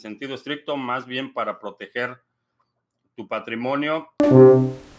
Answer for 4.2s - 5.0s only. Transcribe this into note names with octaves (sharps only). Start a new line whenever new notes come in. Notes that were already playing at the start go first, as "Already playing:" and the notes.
Already playing: D4
C3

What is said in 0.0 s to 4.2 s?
sentido estricto, más bien para proteger tu patrimonio